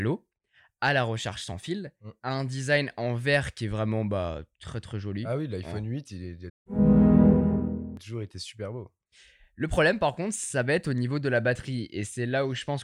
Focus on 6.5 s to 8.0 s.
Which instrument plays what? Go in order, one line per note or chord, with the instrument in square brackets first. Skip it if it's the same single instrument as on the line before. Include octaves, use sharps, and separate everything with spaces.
[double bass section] B1 E2 D#3 G3 G#3 B3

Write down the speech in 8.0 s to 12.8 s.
toujours été super beau. Le problème, par contre, ça va être au niveau de la batterie. Et c'est là où je pense